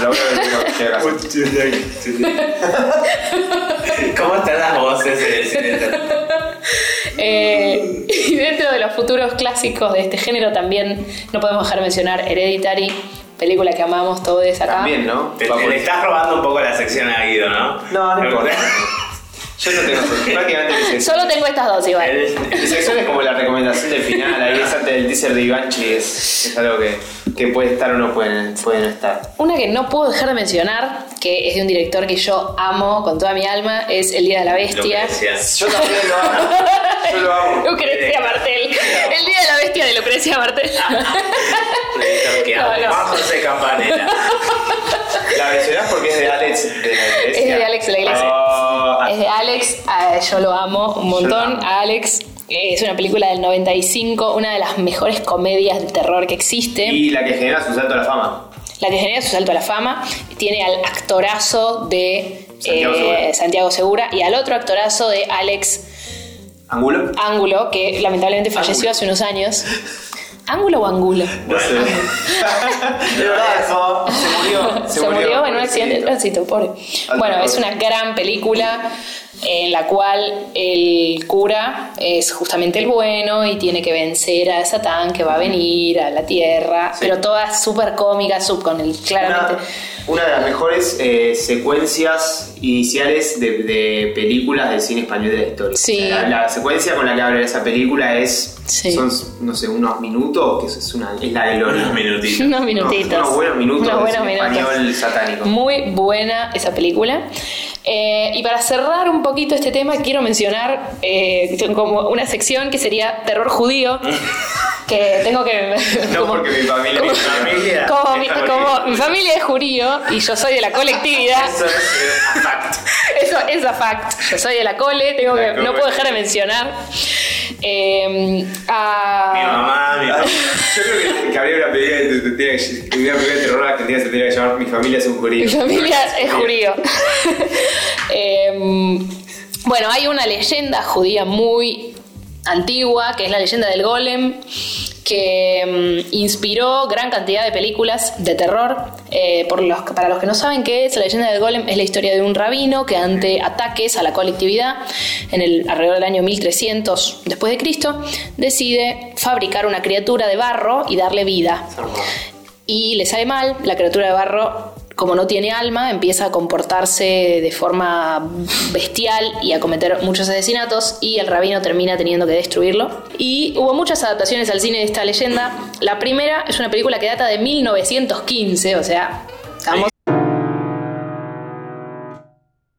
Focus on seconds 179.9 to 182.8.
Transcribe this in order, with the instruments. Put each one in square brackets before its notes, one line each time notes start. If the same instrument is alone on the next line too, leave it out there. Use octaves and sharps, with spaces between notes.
[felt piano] B2 D3 E3 D#4 F4